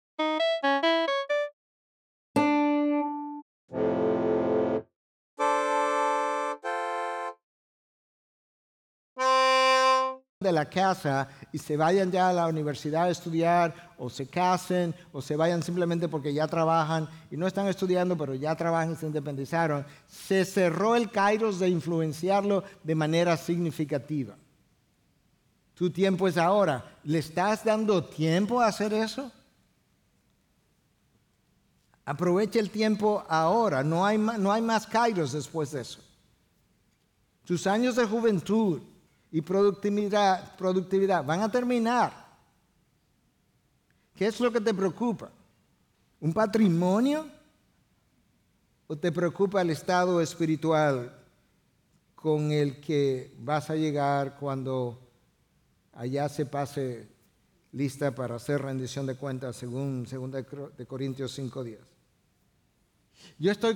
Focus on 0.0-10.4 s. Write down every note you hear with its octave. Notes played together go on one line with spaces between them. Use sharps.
D#4
E5
C#4
E4
C#5
D5
D4
F2 A2 C3 F3
D4 A4 C5 D6
F4 A4 C5 G5
C4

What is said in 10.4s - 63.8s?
de la casa y se vayan ya a la universidad a estudiar, o se casen, o se vayan simplemente porque ya trabajan y no están estudiando, pero ya trabajan y se independizaron, se cerró el Kairos de influenciarlo de manera significativa. Tu tiempo es ahora. ¿Le estás dando tiempo a hacer eso? Aprovecha el tiempo ahora. No hay, no hay más kairos después de eso. Tus años de juventud y productividad, productividad van a terminar. ¿Qué es lo que te preocupa? ¿Un patrimonio? ¿O te preocupa el estado espiritual con el que vas a llegar cuando allá se pase lista para hacer rendición de cuentas según 2 de Corintios 5.10. Yo estoy